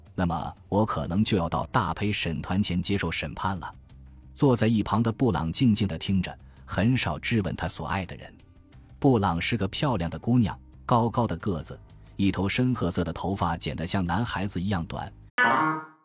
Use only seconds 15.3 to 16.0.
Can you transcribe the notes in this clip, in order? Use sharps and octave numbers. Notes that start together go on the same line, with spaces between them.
B3
A#2
C3
D#3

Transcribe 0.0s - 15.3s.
那么，我可能就要到大陪审团前接受审判了。坐在一旁的布朗静静地听着，很少质问他所爱的人。布朗是个漂亮的姑娘，高高的个子。一头深褐色的头发剪得像男孩子一样短，